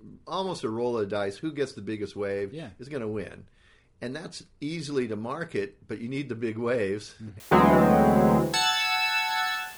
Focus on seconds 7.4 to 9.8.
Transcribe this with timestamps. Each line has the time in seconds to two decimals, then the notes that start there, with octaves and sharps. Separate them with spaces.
7.51 D2 E3 F#3 G#3 B3 C4
8.53 F#5 A5 E6 G#6